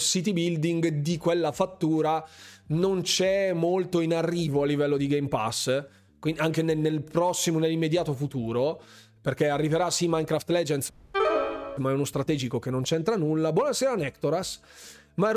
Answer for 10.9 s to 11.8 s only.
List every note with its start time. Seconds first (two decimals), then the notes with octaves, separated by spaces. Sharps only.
11.15 G4
11.20 A4
11.25 D#5
11.30 E4
11.35 C#4